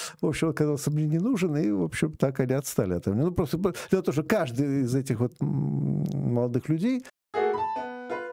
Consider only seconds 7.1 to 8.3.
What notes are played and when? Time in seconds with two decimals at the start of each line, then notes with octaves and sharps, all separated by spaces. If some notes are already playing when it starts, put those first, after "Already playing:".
7.34 A3 A#3 F#4 G#4
7.54 A5 B5
7.76 B3
8.10 F4 B4